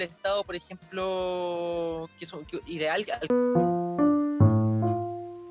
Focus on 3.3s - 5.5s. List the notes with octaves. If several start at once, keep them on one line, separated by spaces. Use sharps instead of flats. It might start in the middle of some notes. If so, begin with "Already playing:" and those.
Already playing: B3
F3
D4
A2
F4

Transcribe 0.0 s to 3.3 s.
al Estado, por ejemplo, que es un que- ideal al